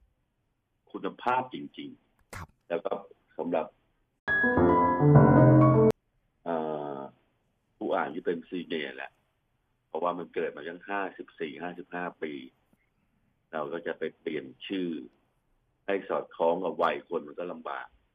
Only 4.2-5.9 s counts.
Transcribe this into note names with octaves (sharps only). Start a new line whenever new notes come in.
G#6
B3
F2
B5
D3
F1
D#4
C#6
A3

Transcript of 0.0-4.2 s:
คุณภาพจริงครับๆแล้วก็สำหรับ